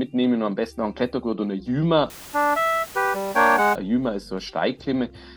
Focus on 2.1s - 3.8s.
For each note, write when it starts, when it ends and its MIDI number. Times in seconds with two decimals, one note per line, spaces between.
2.34 2.53 62
2.56 2.82 76
2.96 3.13 67
2.96 3.13 71
3.14 3.31 55
3.35 3.56 58
3.35 3.56 62
3.35 3.56 73
3.35 3.56 79
3.58 3.73 56
3.58 3.73 78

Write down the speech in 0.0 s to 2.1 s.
mitnehmen und am besten auch ein Klettergurt und eine Jümer.